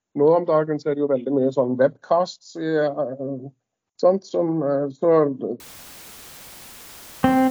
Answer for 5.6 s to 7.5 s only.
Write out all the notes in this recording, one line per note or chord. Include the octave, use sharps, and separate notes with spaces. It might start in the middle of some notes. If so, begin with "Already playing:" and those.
C4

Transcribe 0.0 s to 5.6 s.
nå om dagen er det jo veldig mye sånn webcasts. Sånn, som, så,